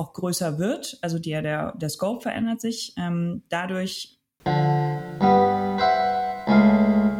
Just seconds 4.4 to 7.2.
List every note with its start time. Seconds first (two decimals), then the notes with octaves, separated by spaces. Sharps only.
4.46 D3 F3
5.21 G2 G3 B3
5.78 B4 C5 E5 F#5
6.47 C#2 G#3 A3 F5